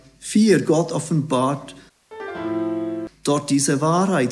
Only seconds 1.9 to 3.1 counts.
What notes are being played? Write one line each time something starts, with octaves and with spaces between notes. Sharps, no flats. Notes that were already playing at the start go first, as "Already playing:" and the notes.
A4
G4
F4
A2 F3 E4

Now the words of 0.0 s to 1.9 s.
4. Gott offenbart